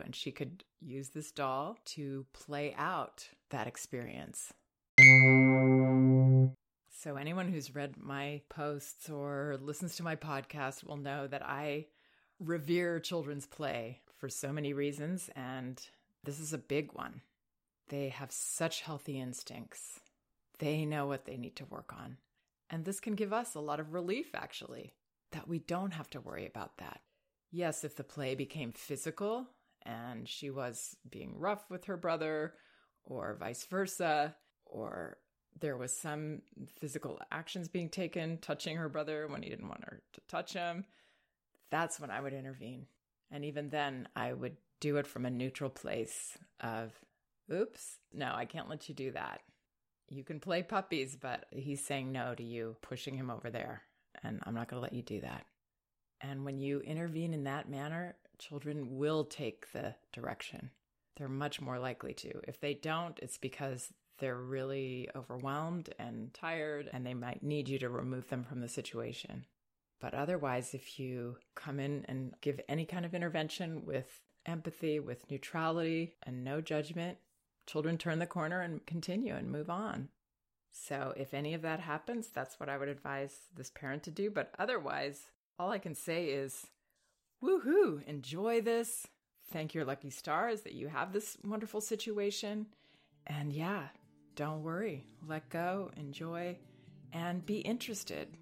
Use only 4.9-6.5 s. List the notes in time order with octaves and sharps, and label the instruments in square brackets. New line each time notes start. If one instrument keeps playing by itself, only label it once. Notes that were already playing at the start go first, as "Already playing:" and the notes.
[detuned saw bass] C3 [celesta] C7 C#7